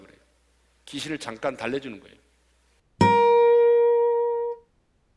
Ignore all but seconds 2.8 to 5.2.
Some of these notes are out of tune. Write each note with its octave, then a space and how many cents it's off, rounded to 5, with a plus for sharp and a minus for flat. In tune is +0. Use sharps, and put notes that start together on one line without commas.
A#4 +20